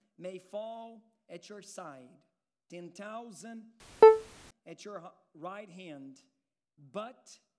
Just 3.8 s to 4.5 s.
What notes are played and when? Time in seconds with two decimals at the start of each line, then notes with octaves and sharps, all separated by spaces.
4.02 A4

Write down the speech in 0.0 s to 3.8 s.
may fall at your side, 10,000